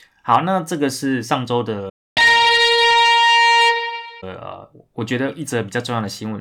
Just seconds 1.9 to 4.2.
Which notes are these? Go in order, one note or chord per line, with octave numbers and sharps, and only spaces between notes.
A#4 A#5